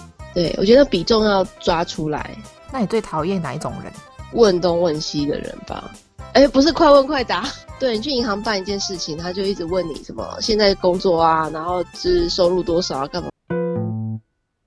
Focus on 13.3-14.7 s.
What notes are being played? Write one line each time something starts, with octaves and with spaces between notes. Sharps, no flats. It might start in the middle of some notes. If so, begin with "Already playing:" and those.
F3 B4
A2